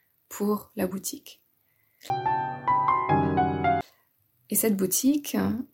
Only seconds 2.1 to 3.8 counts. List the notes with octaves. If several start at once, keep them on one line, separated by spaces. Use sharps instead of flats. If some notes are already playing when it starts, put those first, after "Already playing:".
Already playing: B2 G5
A5
B5
C6
F#2 D#3 G3 G#5
F#5
F5